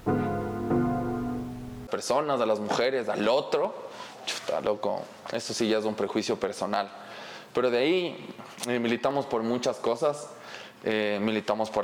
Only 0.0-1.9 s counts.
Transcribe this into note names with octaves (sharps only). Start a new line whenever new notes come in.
G#2 D3 F3 B3 F4
B2 D3 F3 B3 F4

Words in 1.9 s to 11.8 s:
personas, a las mujeres, al otro, chuta, loco, eso sí ya es un prejuicio personal. Pero de ahí eh, militamos por muchas cosas, eh, militamos por